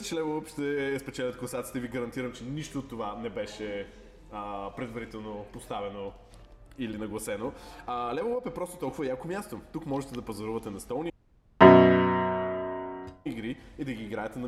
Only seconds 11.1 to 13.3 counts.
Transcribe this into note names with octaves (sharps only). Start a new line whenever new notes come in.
F#2 B2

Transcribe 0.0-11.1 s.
че Up ще спечелят класацията и ви гарантирам, че нищо от това не беше а, предварително поставено или нагласено. А, Level Up е просто толкова яко място. Тук можете да пазарувате на столни